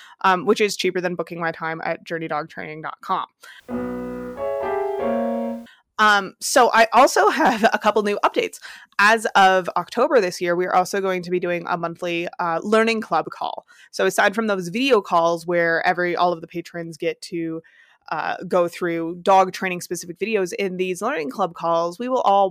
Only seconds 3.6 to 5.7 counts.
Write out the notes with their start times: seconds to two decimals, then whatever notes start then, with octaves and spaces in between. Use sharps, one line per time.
3.69 B1 B3
4.36 G#4 C#5 E5
4.60 G4 G#4 E5 F5 A5 B5
4.99 A#3 C5 C#5 E5 F5